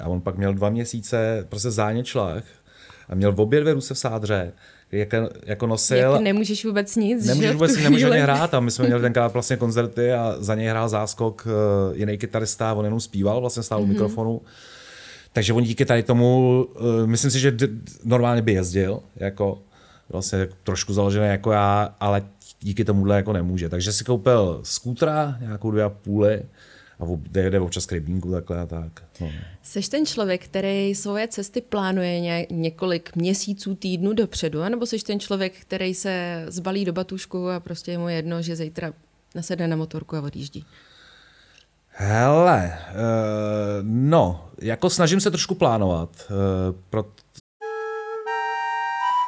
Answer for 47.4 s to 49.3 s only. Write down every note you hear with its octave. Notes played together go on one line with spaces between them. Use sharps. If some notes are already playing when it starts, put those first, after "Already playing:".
A4 G#5
G5 A#5
B5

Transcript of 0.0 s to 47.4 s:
a on pak měl dva měsíce prostě záněčlech a měl v obě dvě ruce v sádře jak, jako nosil. Jak nemůžeš vůbec nic, Nemůžeš vůbec nemůže ani hrát a my jsme měli tenkrát vlastně koncerty a za něj hrál záskok uh, jiný kytarista, on jenom zpíval, vlastně stál u mm-hmm. mikrofonu. Takže on díky tady tomu, uh, myslím si, že d- normálně by jezdil, jako vlastně trošku založený jako já, ale díky tomuhle jako nemůže. Takže si koupil skútra, nějakou dvě a půly, a jde, jde občas k rybníku takhle a tak. No. Seš ten člověk, který svoje cesty plánuje ně, několik měsíců, týdnů dopředu, anebo seš ten člověk, který se zbalí do batušku a prostě je mu jedno, že zítra nasedne na motorku a odjíždí? Hele, uh, no, jako snažím se trošku plánovat. Uh, pro,